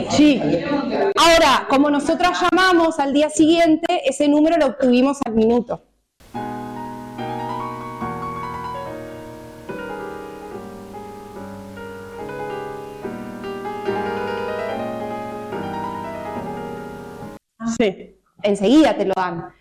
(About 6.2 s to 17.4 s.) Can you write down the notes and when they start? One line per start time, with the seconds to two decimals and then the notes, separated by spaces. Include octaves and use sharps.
6.34 B2 G#3 B3 D#4 G#5
6.76 A#5
7.18 B2 A#3 D#4 G5
7.29 G#5
7.39 A#5
7.49 B5
7.60 C#6
7.81 C#6
8.01 E2 B2 A#3 C#6
8.22 C#6
8.36 C#6
8.43 B5
8.54 B5
8.64 B5
8.74 C#5
8.85 A#2 A#3 D#4
9.68 D#3 G3 C#4 B4
9.78 A#4
9.89 G#4
10.00 G4
10.41 G#4
10.51 G#2 G3 A#3 C#4 G4
10.94 G#4
11.36 G2 G3 C#4
11.77 A#4
12.13 A#4
12.18 C#3 G#3 D#4 G#4
12.29 B4
12.39 G#4
12.50 G4
13.02 A#2 G3 B3 D#4
13.44 G4
13.65 G#4
13.85 G#2 G3 A#3 D#4 G4
13.95 G#4
14.06 A#4
14.17 B4
14.27 A#4
14.37 B4
14.48 D#5
14.59 E5
14.69 A#2 G#3 C#4 G5
14.79 D#5
15.00 G#4
15.10 G#4
15.31 G#4
15.52 G2 E3 G3 B3 D#4 A#4
15.63 G5
15.73 A#5
15.84 B5
15.94 A#5
16.04 E5
16.15 D#5
16.25 G#4
16.35 E2 B2 G3 A#3 C#4 G4
16.46 G#4
16.57 A#4
16.77 A#4
17.19 D#3 G#3 C#4